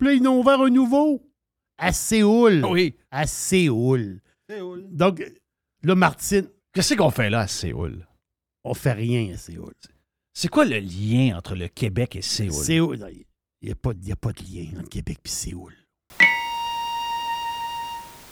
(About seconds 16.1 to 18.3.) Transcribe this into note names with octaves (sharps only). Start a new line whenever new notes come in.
A#5 B6 C#7